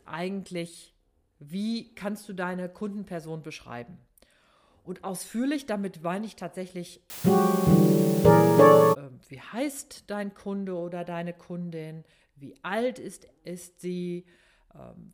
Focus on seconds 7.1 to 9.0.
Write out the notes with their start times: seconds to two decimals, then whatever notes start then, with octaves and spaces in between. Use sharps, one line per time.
7.24 F3 F#3 G#3 F#4 G4
7.67 D3 E3 F#3 G3
8.24 A#2 E3 G#4 A#4 D5
8.58 D4 A4 C#5 D5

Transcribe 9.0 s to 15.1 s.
äh, wie heißt dein Kunde oder deine Kundin, wie alt ist, ist sie, ähm,